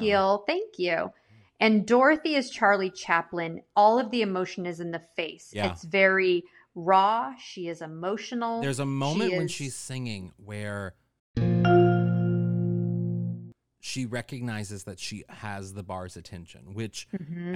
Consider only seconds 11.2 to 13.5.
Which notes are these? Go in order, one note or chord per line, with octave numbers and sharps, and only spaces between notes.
A#2 F3
F4 F5